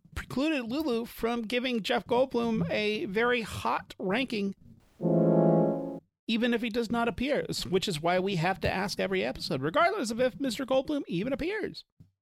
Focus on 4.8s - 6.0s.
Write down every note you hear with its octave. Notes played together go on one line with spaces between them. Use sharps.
E3 F3 G#3 A3 C#4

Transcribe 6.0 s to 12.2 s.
even if he does not appear, which is why we have to ask every episode, regardless of if Mr. Goldblum even appears.